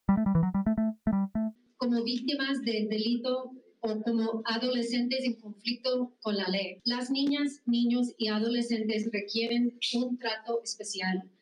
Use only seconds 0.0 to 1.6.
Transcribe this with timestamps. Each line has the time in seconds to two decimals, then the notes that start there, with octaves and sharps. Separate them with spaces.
0.09 G3
0.17 A3
0.26 G3
0.35 E3
0.43 F#3
0.54 G3
0.66 A3
0.78 A3
1.07 A3
1.13 G3
1.35 A3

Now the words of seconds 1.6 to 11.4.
como víctimas de delito o como adolescentes en conflicto con la ley. Las niñas, niños y adolescentes requieren un trato especial